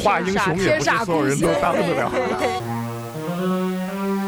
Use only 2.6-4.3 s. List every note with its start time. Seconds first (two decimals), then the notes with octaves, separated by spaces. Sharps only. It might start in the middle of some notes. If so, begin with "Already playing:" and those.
Already playing: A#2
3.14 D#3
3.27 F3
3.39 F#3
3.51 F#3
3.88 G3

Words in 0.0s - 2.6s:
画英雄也不是所有人都当得了。